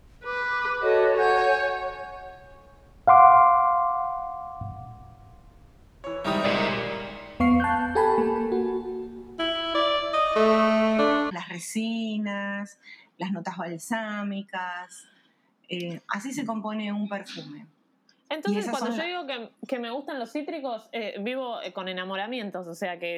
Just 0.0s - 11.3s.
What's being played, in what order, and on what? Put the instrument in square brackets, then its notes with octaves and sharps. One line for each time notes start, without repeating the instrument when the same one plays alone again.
[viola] B4 [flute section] D6
[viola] F#4 [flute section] A4 C#5 D#5
[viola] C#5 [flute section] F#5 G#5 G6
[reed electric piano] F5 F#5 C6 D6
[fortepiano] E3 C#5
[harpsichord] C3 D#3 G#3 [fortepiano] G3 D#4 D#6
[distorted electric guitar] A#4 D5
[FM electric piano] E2 B3 F5 C#6 C7
A5 F#6 G6
G4 A4 G#5 A5 B5
A#3
F#4
[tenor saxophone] E4
D5
D#5
A3
D4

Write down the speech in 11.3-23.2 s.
las resinas, las notas balsámicas. Eh, así se compone un perfume. Entonces, cuando yo digo que, me gustan los cítricos, eh, vivo eh, con enamoramientos, o sea, que